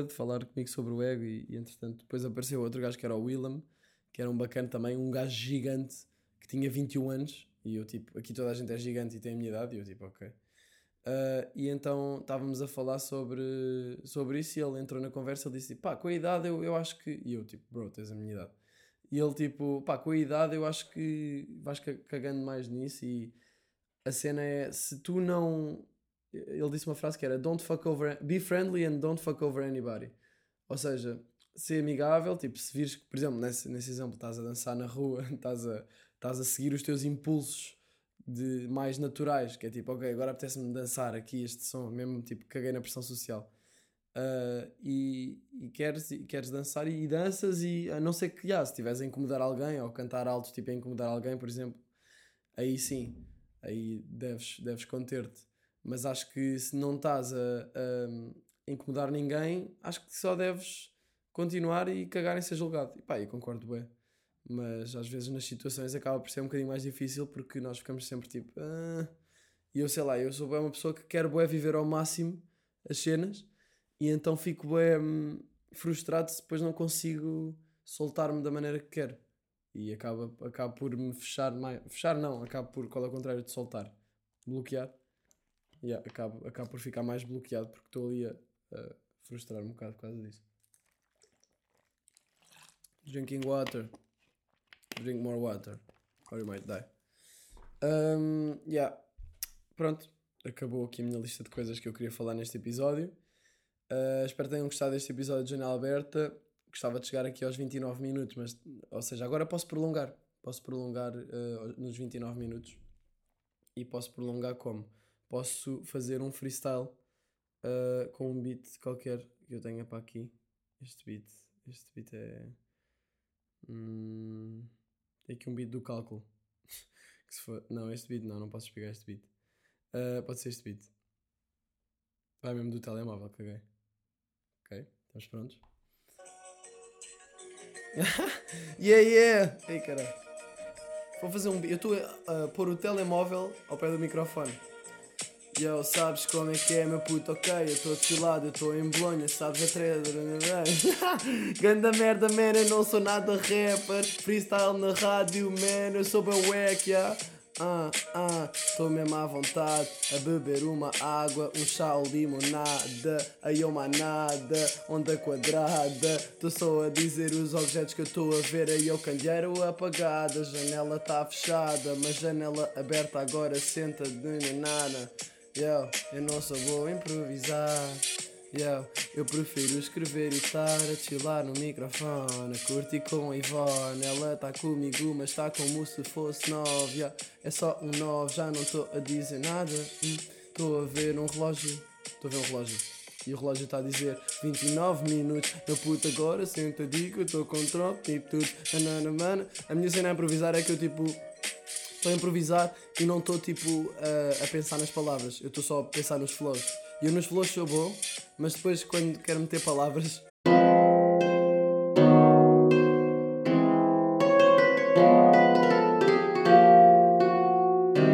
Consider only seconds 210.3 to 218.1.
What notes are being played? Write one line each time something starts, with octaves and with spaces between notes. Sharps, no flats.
F3 G#3 C4 B4
C5
D#3 F#3 B3
C5
E3 G#3 C4
C#5
C5
B4
C#5
F3 G#3 B3
B4
B4
A#4
A4
G4
G#4
F#4
F3 A#3 G4
F#4
C3 D#3 G3